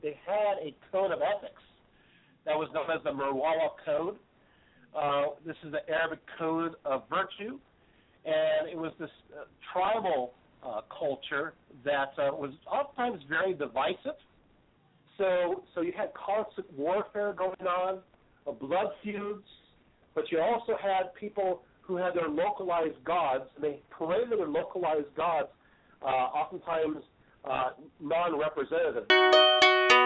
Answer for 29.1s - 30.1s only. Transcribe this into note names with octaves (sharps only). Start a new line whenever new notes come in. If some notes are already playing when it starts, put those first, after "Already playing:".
Already playing: D#4 F#4
D#5
F#4
B3